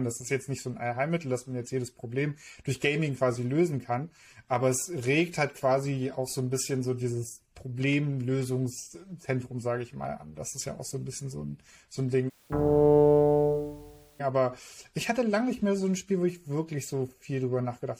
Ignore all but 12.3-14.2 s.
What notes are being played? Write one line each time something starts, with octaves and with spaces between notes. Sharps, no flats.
F1 D3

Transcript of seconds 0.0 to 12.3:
Das ist jetzt nicht so ein Allheilmittel, dass man jetzt jedes Problem durch Gaming quasi lösen kann, aber es regt halt quasi auch so ein bisschen so dieses Problemlösungszentrum, sage ich mal, an. Das ist ja auch so ein bisschen so ein, so ein Ding.